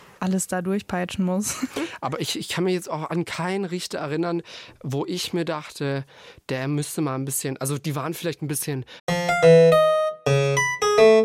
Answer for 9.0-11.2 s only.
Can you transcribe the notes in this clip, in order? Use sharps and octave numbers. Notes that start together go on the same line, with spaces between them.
F3
F5
E3
D#5
C#3
B5
G#4
A3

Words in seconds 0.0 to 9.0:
alles da durchpeitschen muss. Aber ich, ich kann mir jetzt auch an keinen Richter erinnern, wo ich mir dachte, der müsste mal ein bisschen, also die waren vielleicht ein bisschen